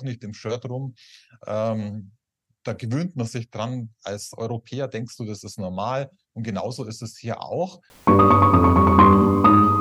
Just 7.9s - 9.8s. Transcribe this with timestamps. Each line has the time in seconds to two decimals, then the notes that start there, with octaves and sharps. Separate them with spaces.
8.07 G2 C#6
8.19 D#6
8.30 G2 C#6
8.42 C#6
8.53 F2 D#6
8.64 C#6
8.76 G3 C#6
8.87 C#6
8.98 G2 C6
9.22 G2
9.44 G#2 D#6